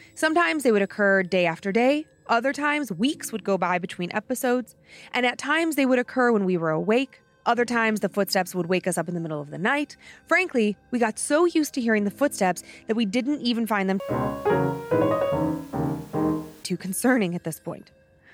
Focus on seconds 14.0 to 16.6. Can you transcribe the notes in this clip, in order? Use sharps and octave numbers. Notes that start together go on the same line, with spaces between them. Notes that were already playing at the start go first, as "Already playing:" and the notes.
Already playing: C#5
C#2 B2 G#3
G#4
E2 C#3 F#3 A#4
A#1 G#2 E3 G#3 B4
C#5
D#5
C#5
F#1 E2 D#3
E1 D#2 C#3
E1 D#2 D#3 G#3